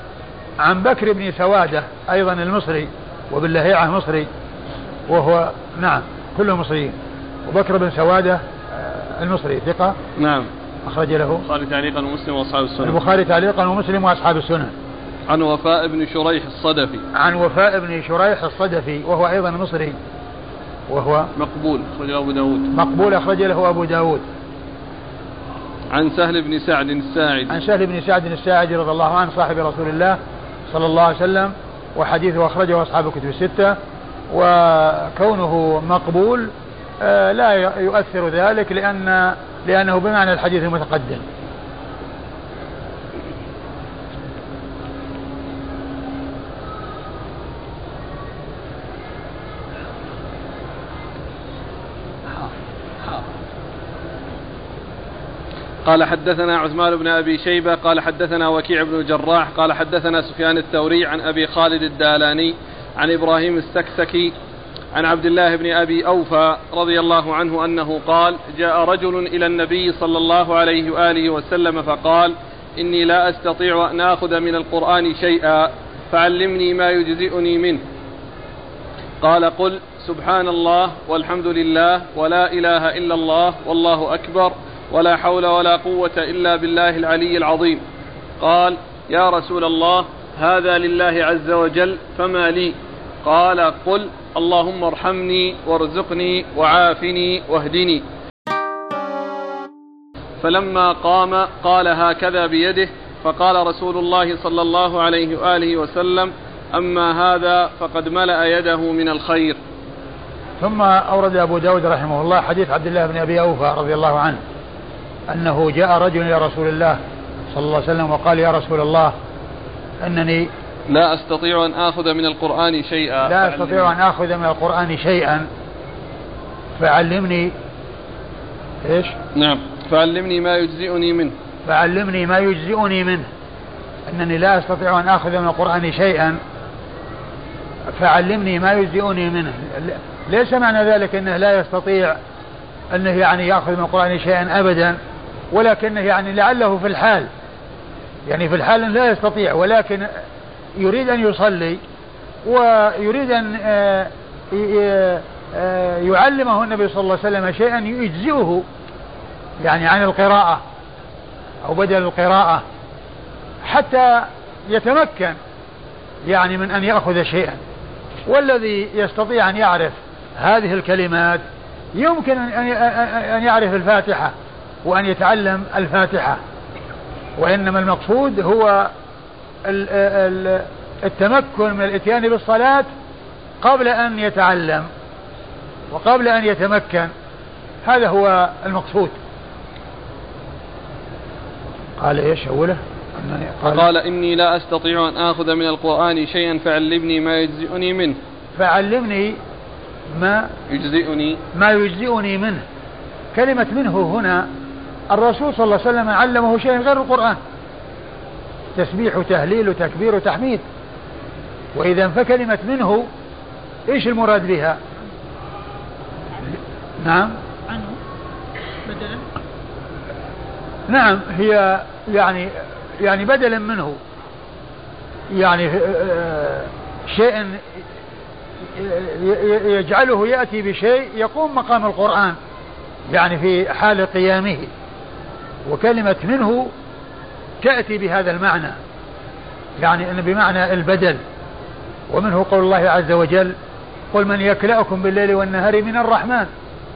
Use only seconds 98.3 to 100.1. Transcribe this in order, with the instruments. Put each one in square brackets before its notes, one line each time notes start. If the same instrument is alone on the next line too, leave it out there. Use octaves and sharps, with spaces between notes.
[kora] D#4 G4
[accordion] G3 C#4 [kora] D4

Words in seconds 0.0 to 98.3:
عن بكر بن سوادة أيضا المصري وباللهيعة مصري وهو نعم كلهم مصريين. وبكر بن سوادة آه، المصري ثقة. نعم. أخرج له البخاري تعليقا ومسلم وأصحاب السنن البخاري تعليقا ومسلم وأصحاب السنن عن وفاء بن شريح الصدفي. عن وفاء بن شريح الصدفي وهو أيضا مصري وهو مقبول أخرج له أبو داود. مقبول أخرج له أبو داود. عن سهل بن سعد الساعدي. عن سهل بن سعد الساعدي رضي الله عنه صاحب رسول الله صلى الله عليه وسلم وحديثه أخرجه أصحاب الكتب الستة وكونه مقبول آه، لا يؤثر ذلك لأن لأنه بمعنى الحديث المتقدم. قال حدثنا عثمان بن أبي شيبة قال حدثنا وكيع بن الجراح قال حدثنا سفيان الثوري عن أبي خالد الدالاني عن إبراهيم السكسكي عن عبد الله بن أبي أوفى رضي الله عنه أنه قال جاء رجل إلى النبي صلى الله عليه وآله وسلم فقال إني لا أستطيع أن آخذ من القرآن شيئا فعلمني ما يجزئني منه. قال قل سبحان الله والحمد لله ولا إله إلا الله والله أكبر ولا حول ولا قوة إلا بالله العلي العظيم. قال يا رسول الله هذا لله عز وجل فما لي؟ قال قل اللهم ارحمني وارزقني وعافني واهدني.